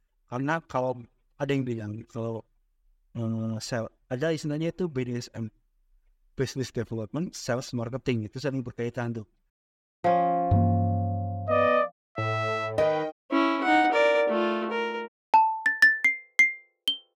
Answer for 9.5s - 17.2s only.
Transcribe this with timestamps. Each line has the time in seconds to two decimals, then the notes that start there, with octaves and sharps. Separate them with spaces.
10.04 F3 C#4
10.51 G2 E3 A#3
11.49 B3 D5 D#5
12.18 A2 E5
12.78 D#3 B4 D#5 G5
13.31 C#4 E4
13.63 D#4 F#5
13.92 A#4 D5
14.29 A3 F4
14.71 A#4
15.34 A5
15.66 A6
15.82 A6
16.04 C7
16.39 C7
16.88 G7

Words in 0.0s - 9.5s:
Karena kalau ada yang bilang kalau sell, ada istilahnya itu BDSM business development sales marketing itu saling berkaitan tuh.